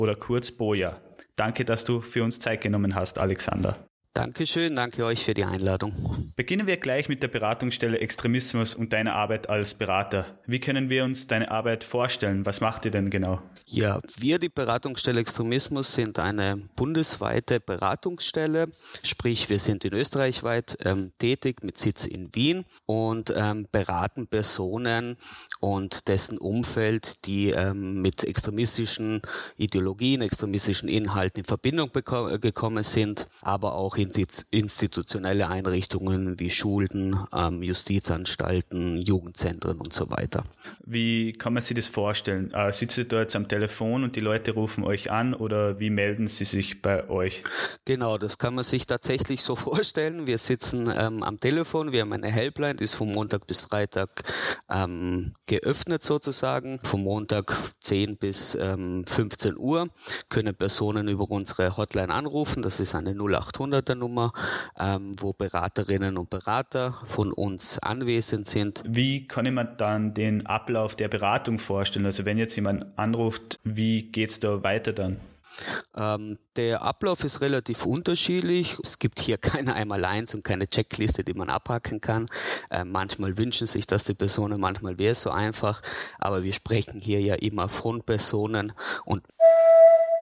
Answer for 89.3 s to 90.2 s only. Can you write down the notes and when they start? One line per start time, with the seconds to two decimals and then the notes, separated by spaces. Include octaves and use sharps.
89.40 E5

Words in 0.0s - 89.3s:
oder kurz BOJA. Danke, dass du für uns Zeit genommen hast, Alexander. Dankeschön, danke euch für die Einladung. Beginnen wir gleich mit der Beratungsstelle Extremismus und deiner Arbeit als Berater. Wie können wir uns deine Arbeit vorstellen? Was macht ihr denn genau? Ja, wir, die Beratungsstelle Extremismus, sind eine bundesweite Beratungsstelle, sprich wir sind in Österreich weit ähm, tätig mit Sitz in Wien und ähm, beraten Personen und dessen Umfeld, die ähm, mit extremistischen Ideologien, extremistischen Inhalten in Verbindung gekommen sind, aber auch institutionelle Einrichtungen wie Schulen, ähm, Justizanstalten, Jugendzentren und so weiter. Wie kann man sich das vorstellen? Äh, sitzt ihr da jetzt am Telefon und die Leute rufen euch an oder wie melden sie sich bei euch? Genau, das kann man sich tatsächlich so vorstellen. Wir sitzen ähm, am Telefon, wir haben eine Helpline, die ist von Montag bis Freitag ähm, geöffnet sozusagen. Von Montag 10 bis ähm, 15 Uhr können Personen über unsere Hotline anrufen. Das ist eine 0800 Nummer, ähm, wo Beraterinnen und Berater von uns anwesend sind. Wie kann ich mir dann den Ablauf der Beratung vorstellen? Also wenn jetzt jemand anruft, wie geht's da weiter dann? Ähm, der Ablauf ist relativ unterschiedlich. Es gibt hier keine Einmal-Eins und keine Checkliste, die man abhacken kann. Äh, manchmal wünschen sich das die Personen, manchmal wäre es so einfach. Aber wir sprechen hier ja immer von Personen und